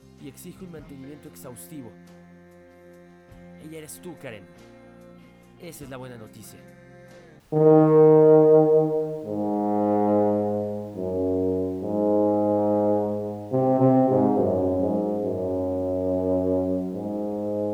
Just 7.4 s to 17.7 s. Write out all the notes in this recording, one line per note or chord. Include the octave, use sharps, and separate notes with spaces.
D#3
G#2
F#2
G#2
C3
C3
G#2
F#2
G#2
F#2
G#2